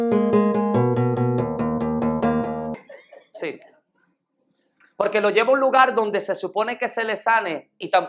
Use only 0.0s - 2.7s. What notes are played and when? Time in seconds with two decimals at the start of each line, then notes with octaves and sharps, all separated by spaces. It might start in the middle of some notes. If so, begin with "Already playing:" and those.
Already playing: A#3
0.12 G#3
0.33 G#3
0.54 G#3
0.74 B2
0.96 B2
1.17 B2
1.38 D#2
1.59 D#2
1.81 D#2
2.02 D#2
2.22 D#2 A#3
2.44 D#2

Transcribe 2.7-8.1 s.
Sí. Porque lo llevo a un lugar donde se supone que se le sane y tan